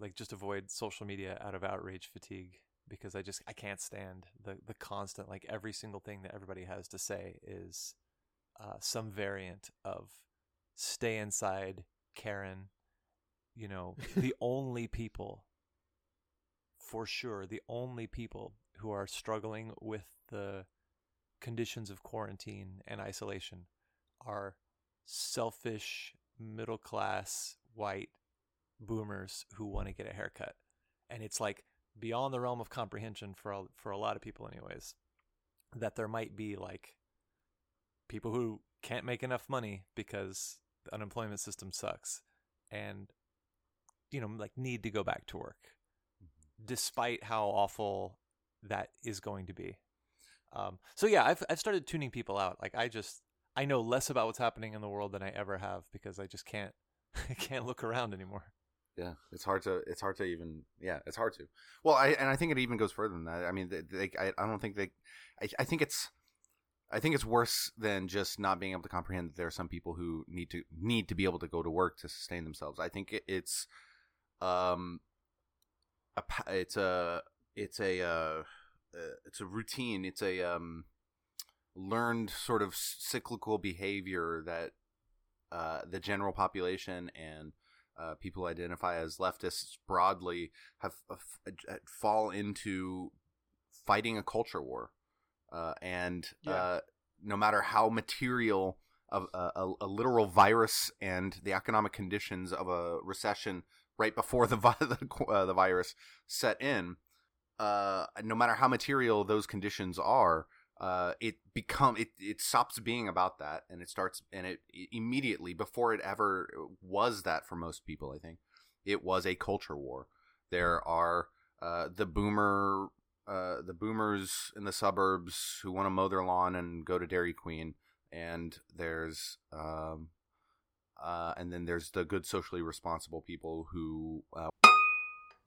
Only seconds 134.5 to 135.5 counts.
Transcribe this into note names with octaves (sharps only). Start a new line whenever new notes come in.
D#6